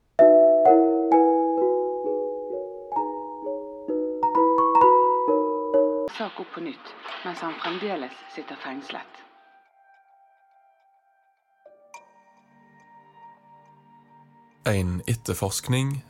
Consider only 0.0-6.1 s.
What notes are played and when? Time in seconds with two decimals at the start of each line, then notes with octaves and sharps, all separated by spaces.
0.19 D#4 F#4 B4 E5
0.65 E4 A#4 C#5 F#5
1.11 E4 B4 G#5
1.58 F#4 B4
2.04 D#4 G#4 B4
2.50 F#4 A#4 C#5
2.92 G#5
2.96 D#4 G#4 B4 A#5
3.42 D#4 G#4 C#5
3.89 D#4 F#4 B4
4.23 A#5
4.35 E4 B4 B5
4.58 C#6
4.75 A#5
4.81 F#4 B4 B5
5.28 D#4 A#4 C#5
5.74 D#4 A#4 C#5